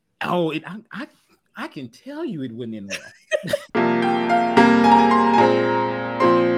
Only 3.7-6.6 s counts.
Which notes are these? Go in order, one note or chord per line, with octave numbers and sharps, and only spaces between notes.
C2 C3 F3 A#3
G5
F5
F2 C3 G3 A#3 A#5
G#5
A#5
G#5
C6
G#5
A#2 G#3 C4 A#5
A#2 F3 C4 C6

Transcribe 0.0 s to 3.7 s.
Oh, it, I, I, I can tell you it wouldn't end well.